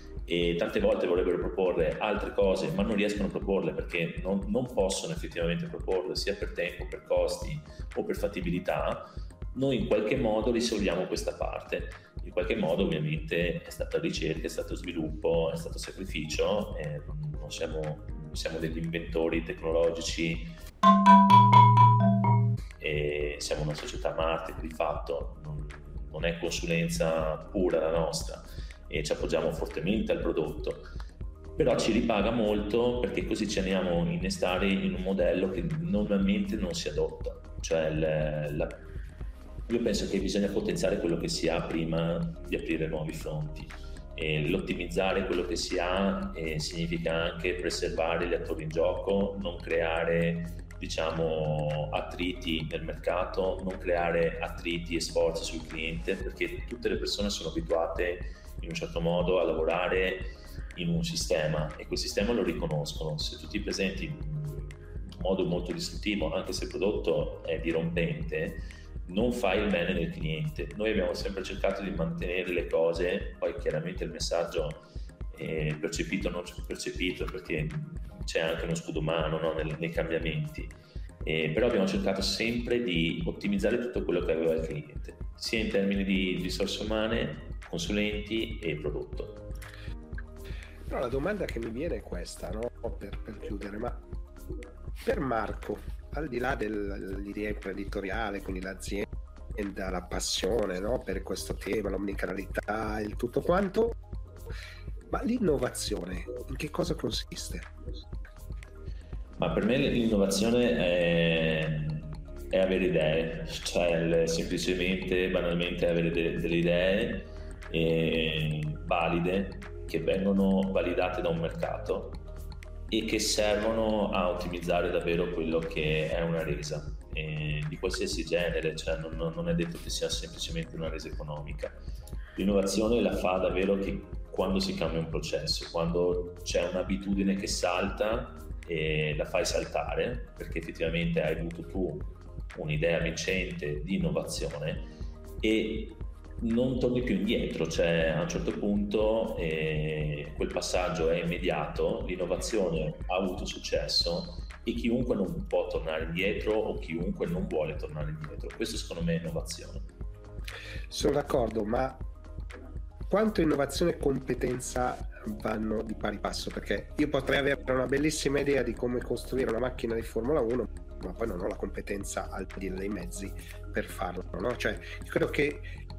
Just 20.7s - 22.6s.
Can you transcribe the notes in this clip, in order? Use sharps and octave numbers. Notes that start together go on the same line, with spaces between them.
G3 C6
G3 B5
A#2 B5
A#2 B5
A#2 B5
G3
A#2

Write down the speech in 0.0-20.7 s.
e tante volte vorrebbero proporre altre cose ma non riescono a proporle perché non, non possono effettivamente proporle sia per tempo, per costi o per fattibilità, noi in qualche modo risolviamo questa parte. In qualche modo ovviamente è stata ricerca, è stato sviluppo, è stato sacrificio, eh, siamo, siamo, degli inventori tecnologici,